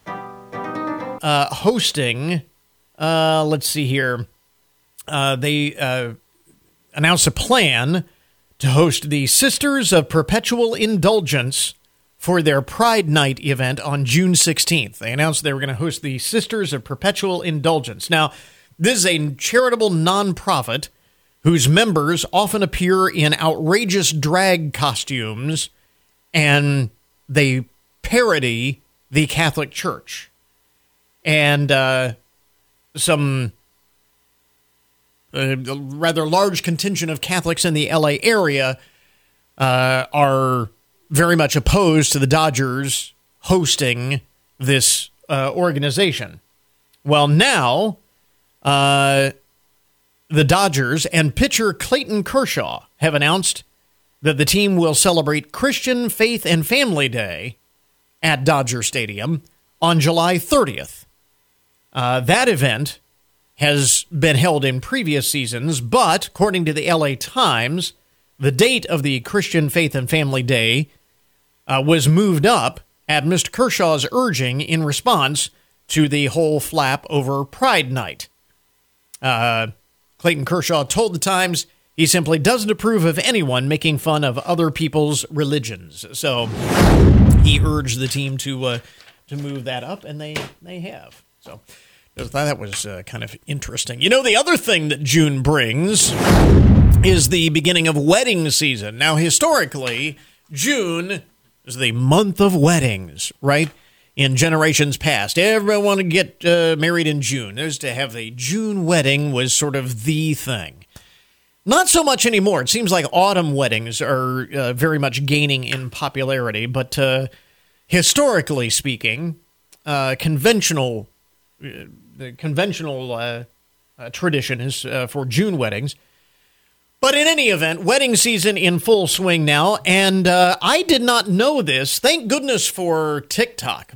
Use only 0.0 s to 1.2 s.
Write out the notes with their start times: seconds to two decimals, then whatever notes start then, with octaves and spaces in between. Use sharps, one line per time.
0.06 B2 G3 B3 G4
0.52 B2 G3 B3 G4
0.64 D#4
0.75 D#4
0.87 D4
0.98 B2 G3 B3 C4